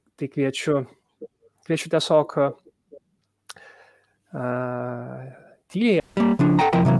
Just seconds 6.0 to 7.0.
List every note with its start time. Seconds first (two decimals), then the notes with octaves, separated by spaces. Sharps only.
6.17 G3 A#3
6.39 C#3 F3 D4
6.59 A4 F#5 G5 A#5
6.73 C2 F2 F3 E4 A#4 G5
6.85 C3 E3 F#3 A#3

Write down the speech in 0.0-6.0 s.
tai kviečiu, kviečiu tiesiog tyliai